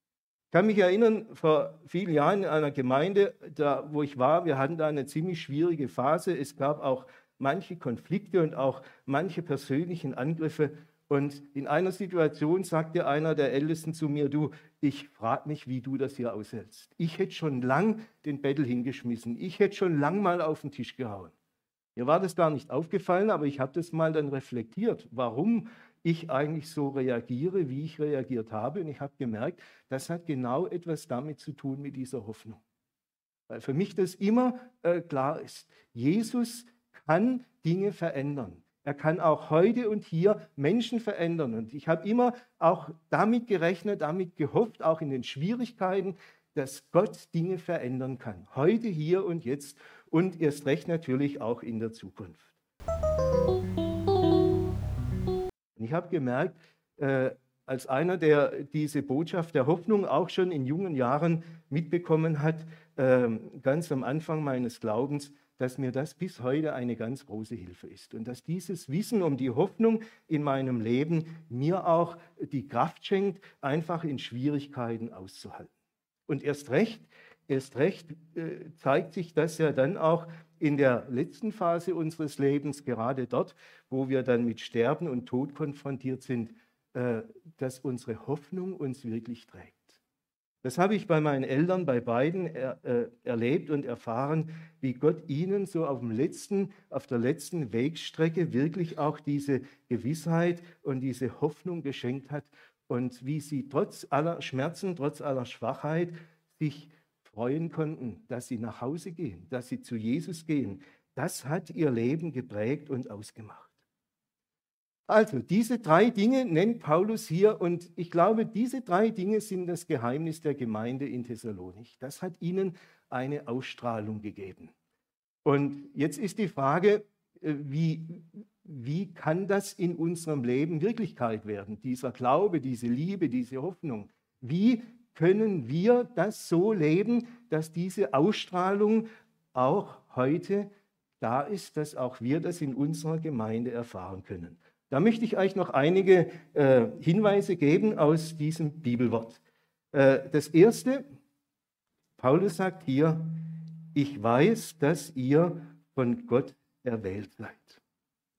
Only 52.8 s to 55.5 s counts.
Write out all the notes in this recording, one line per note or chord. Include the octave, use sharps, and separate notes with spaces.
D#2 E5
D#2 D#5
D#3 C5
F#3 B4
G2 F#4
F#3
F#3 E4
G2
G2 G4
F#4
E3 E4
F#4
E3
G2
C2
C2
B2
F#3
F#4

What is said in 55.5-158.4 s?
Und ich habe gemerkt, äh, als einer, der diese Botschaft der Hoffnung auch schon in jungen Jahren mitbekommen hat, äh, ganz am Anfang meines Glaubens, dass mir das bis heute eine ganz große Hilfe ist und dass dieses Wissen um die Hoffnung in meinem Leben mir auch die Kraft schenkt, einfach in Schwierigkeiten auszuhalten. Und erst recht, erst recht äh, zeigt sich das ja dann auch in der letzten Phase unseres Lebens, gerade dort, wo wir dann mit Sterben und Tod konfrontiert sind, äh, dass unsere Hoffnung uns wirklich trägt. Das habe ich bei meinen Eltern, bei beiden er, äh, erlebt und erfahren, wie Gott ihnen so auf, dem letzten, auf der letzten Wegstrecke wirklich auch diese Gewissheit und diese Hoffnung geschenkt hat und wie sie trotz aller Schmerzen, trotz aller Schwachheit sich freuen konnten, dass sie nach Hause gehen, dass sie zu Jesus gehen. Das hat ihr Leben geprägt und ausgemacht. Also, diese drei Dinge nennt Paulus hier und ich glaube, diese drei Dinge sind das Geheimnis der Gemeinde in Thessalonik. Das hat ihnen eine Ausstrahlung gegeben. Und jetzt ist die Frage, äh, wie, wie kann das in unserem Leben Wirklichkeit werden? Dieser Glaube, diese Liebe, diese Hoffnung. Wie können wir das so leben, dass diese Ausstrahlung auch heute da ist, dass auch wir das in unserer Gemeinde erfahren können? Da möchte ich euch noch einige äh, Hinweise geben aus diesem Bibelwort. Äh, das erste, Paulus sagt hier, ich weiß, dass ihr von Gott erwählt seid.